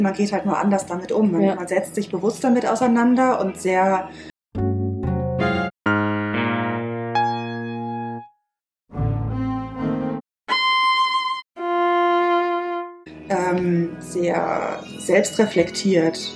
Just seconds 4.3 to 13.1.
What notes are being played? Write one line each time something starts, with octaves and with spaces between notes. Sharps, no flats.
G2 G3 A3 C#4 F#4
E2 C3 F#3
F#2 G#3 E4 F4 C#5 F5 G5
G#2 F6
A#2 A#3
G#5
A1 E2 D3
C4
D#3 A3 A#3 C4
C6
F4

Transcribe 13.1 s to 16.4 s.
ähm, sehr selbstreflektiert